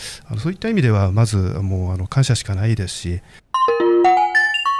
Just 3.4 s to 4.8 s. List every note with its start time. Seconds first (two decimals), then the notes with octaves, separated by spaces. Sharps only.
3.54 C6
3.68 A#4
3.80 F4
4.04 F#5
4.17 G#5
4.35 A6
4.54 F7
4.66 C#6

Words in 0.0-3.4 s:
あのそういった意味ではまずもうあの感謝しかないですし